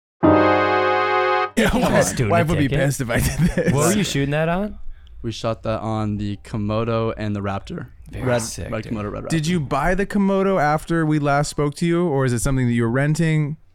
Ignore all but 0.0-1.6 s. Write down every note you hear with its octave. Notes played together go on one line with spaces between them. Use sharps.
G2 D4 D#4 F#4 G#4 C5